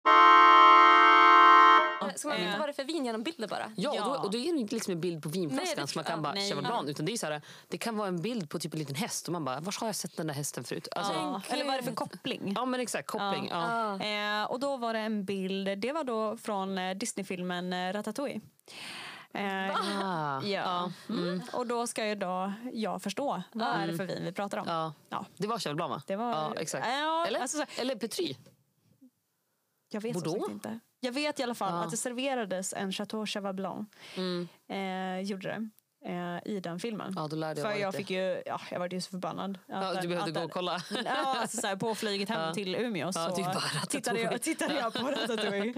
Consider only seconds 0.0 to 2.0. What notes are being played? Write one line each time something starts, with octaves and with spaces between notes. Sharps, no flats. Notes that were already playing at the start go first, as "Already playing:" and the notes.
D#4 F4 A4 A#5 C6 C#6